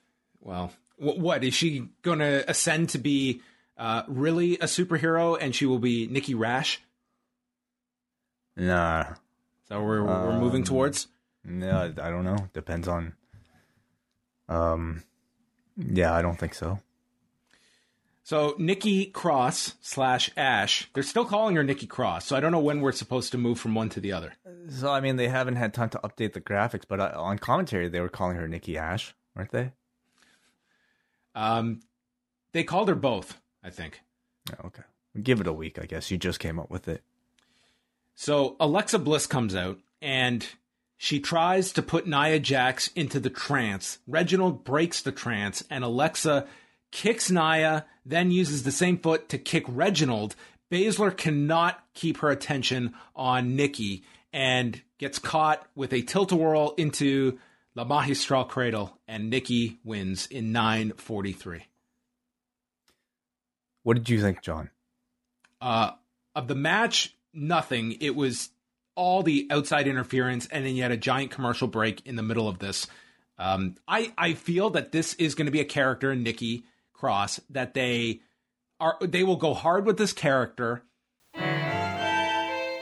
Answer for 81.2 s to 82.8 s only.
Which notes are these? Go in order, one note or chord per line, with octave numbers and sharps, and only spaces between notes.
D3 E3 F#3 E4
G2 A4 F5
E4 A#4 A5 G6
C5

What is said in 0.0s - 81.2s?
Well, wh- what is she going to ascend to be? Uh, really a superhero, and she will be Nikki Rash. Nah, So we're we're moving Um, towards. no, I don't know. Depends on. Um, yeah, I don't think so. So Nikki Cross slash Ash. They're still calling her Nikki Cross. So I don't know when we're supposed to move from one to the other. So I mean, they haven't had time to update the graphics, but uh, on commentary they were calling her Nikki Ash, weren't they? Um, they called her both. I think. Oh, okay, give it a week, I guess. You just came up with it. So Alexa Bliss comes out and she tries to put Nia Jax into the trance. Reginald breaks the trance and Alexa kicks Nia, then uses the same foot to kick Reginald. Baszler cannot keep her attention on Nikki and gets caught with a tilt-a-whirl into the Magistral Cradle and Nikki wins in 943. What did you think, John? Uh, of the match, nothing. It was all the outside interference, and then you had a giant commercial break in the middle of this. Um, I I feel that this is going to be a character, Nikki Cross, that they are they will go hard with this character,